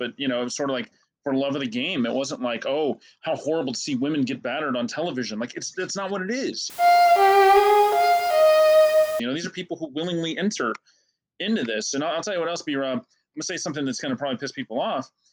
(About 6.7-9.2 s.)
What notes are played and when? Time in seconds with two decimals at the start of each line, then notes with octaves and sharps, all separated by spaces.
6.81 F5
7.19 G4
7.57 G#4
7.95 F5
8.33 D#5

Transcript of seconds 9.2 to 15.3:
You know, these are people who willingly enter into this. And I'll, I'll tell you what else, B Rob. I'm gonna say something that's gonna probably piss people off,